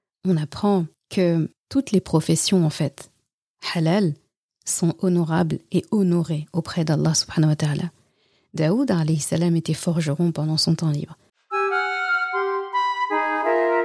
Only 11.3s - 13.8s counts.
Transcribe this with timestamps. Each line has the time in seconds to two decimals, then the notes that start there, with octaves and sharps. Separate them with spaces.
11.51 G4 G#5 E6
11.71 F#5 F6
12.33 G4 C6
12.73 B5
13.11 D#4 G#4
13.44 F4 A#4 E5